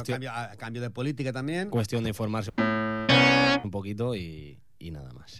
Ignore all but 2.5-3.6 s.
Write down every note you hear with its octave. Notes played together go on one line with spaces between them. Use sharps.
A2
C2 B3 C#4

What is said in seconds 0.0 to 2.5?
cuestión- cambio, a- cambio de política también. Cuestión de informarse